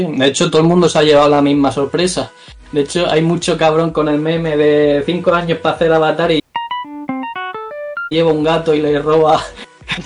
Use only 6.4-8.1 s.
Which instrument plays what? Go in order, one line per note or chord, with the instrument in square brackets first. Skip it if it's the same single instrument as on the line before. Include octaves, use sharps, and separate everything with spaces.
[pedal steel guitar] A#5
B5
D4
C4
A#5
F#4
A4
D5
F6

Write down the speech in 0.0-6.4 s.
De hecho, todo el mundo se ha llevado la misma sorpresa. De hecho, hay mucho cabrón con el meme de 5 años para hacer avatar y